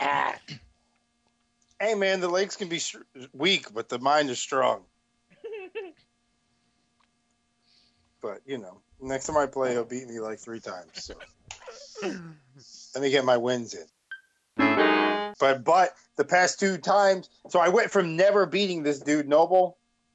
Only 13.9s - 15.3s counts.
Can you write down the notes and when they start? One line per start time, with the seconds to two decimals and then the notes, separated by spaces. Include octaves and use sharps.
14.11 G6
14.59 A2 C#4 D4 G#4 A4 E5
14.77 F#2 G#3 D#4 G4 A4 G5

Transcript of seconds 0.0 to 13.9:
hey man, the legs can be sh- weak, but the mind is strong. but you know, next time I play, he'll beat me like three times. So let me get my wins in.